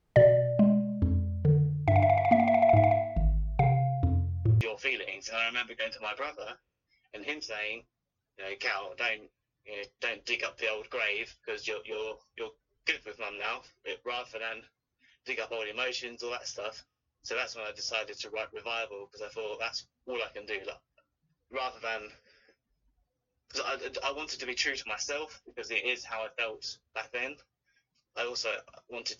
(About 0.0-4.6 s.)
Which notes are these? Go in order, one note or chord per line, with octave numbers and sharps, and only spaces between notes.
B2 D5
G#3
F2
D3
G2 E5
F5
E5
F5
E5
F5
A#3 E5
F5
E5
F5
E5
F5
G#2 E5
F5
E5
G#1
C3 F5
F2
A2